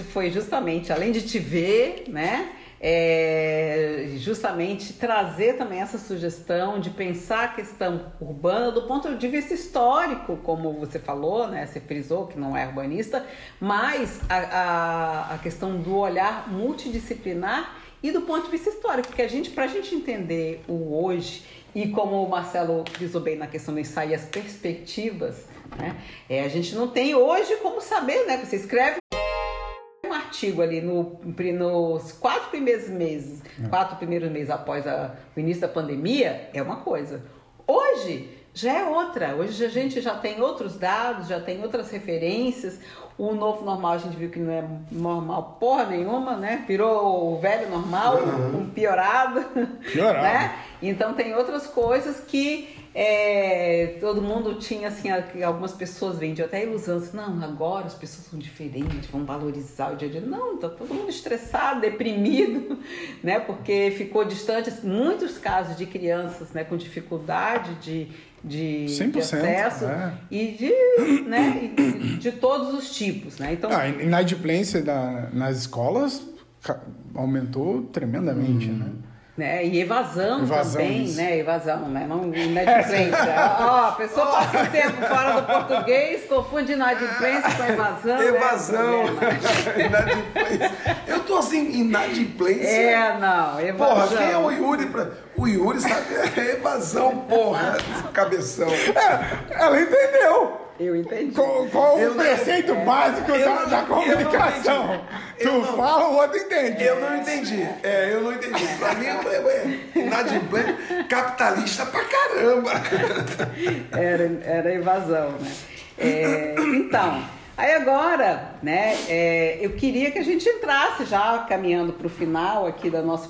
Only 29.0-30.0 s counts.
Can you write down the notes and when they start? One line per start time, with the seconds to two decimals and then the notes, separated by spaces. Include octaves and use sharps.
29.12 E1 G#4 A#4 C5 D#5 G#5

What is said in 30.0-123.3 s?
um artigo ali no, nos quatro primeiros meses, quatro primeiros meses após a- o início da pandemia, é uma coisa. Hoje já é outra. Hoje a gente já tem outros dados, já tem outras referências. O novo normal a gente viu que não é normal porra nenhuma, né? Virou o velho normal, um piorado. Piorado. Né? Então tem outras coisas que é, todo mundo tinha assim, algumas pessoas vendiam até ilusão, assim, não, agora as pessoas são diferentes, vão valorizar o dia a dia. Não, tá todo mundo estressado, deprimido, né? Porque ficou distante, muitos casos de crianças né, com dificuldade de, de, de acesso é. e de, né, de, de, todos os tipos, né? Então, a inadimplência da, nas escolas aumentou tremendamente, hum. né? Né? E evasão, evasão também, isso. né? Evasão, né? Não inadimplência. Ó, a pessoa passa o tempo fora do português, confunde inadimplência com evasão. Né? Evasão. É inadimplência. Eu tô assim, inadimplência. É, não, evasão. Porra, quem é o Yuri pra. O Yuri sabe, é evasão, porra, cabeção. É, ela entendeu. Eu entendi. Qual, qual eu o preceito não, básico eu, da, da, comunicação? Tu não, fala, o outro entende. Eu não entendi. É, eu não entendi. Pra mim, é, inadimplente, capitalista pra caramba. Era, era evasão, né? É, então, aí agora, né, é, eu queria que a gente entrasse já caminhando para o final aqui do nosso